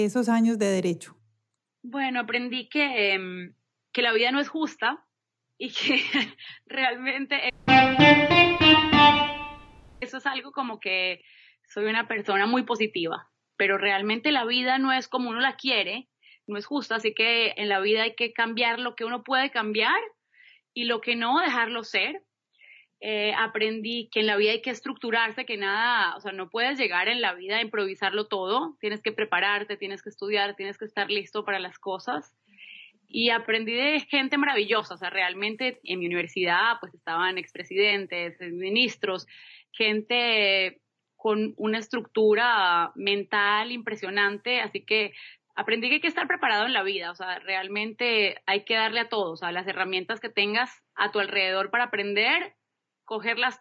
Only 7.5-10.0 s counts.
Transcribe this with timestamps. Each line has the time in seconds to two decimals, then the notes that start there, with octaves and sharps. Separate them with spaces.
7.68 C4
7.99 D4
8.31 F4
8.61 D#4
8.93 D4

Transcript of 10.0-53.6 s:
eso es algo como que soy una persona muy positiva, pero realmente la vida no es como uno la quiere, no es justa, así que en la vida hay que cambiar lo que uno puede cambiar y lo que no, dejarlo ser eh, aprendí que en la vida hay que estructurarse, que nada, o sea, no puedes llegar en la vida a improvisarlo todo, tienes que prepararte, tienes que estudiar, tienes que estar listo para las cosas. Y aprendí de gente maravillosa, o sea, realmente en mi universidad pues estaban expresidentes, ministros, gente con una estructura mental impresionante, así que aprendí que hay que estar preparado en la vida, o sea, realmente hay que darle a todos, a las herramientas que tengas a tu alrededor para aprender, cogerlas